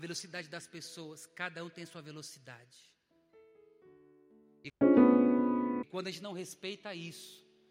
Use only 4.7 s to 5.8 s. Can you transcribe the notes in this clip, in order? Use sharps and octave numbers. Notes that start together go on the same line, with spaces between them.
C#4 D4 F4 G#4 C5 D#5
B3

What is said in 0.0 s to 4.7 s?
velocidade das pessoas. Cada um tem sua velocidade. E